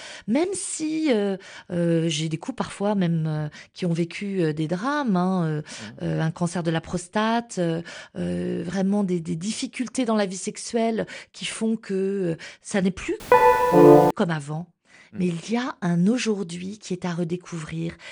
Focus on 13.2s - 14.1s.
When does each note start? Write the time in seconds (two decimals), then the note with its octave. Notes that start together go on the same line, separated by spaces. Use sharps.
13.32 B4 A5
13.72 D3 F3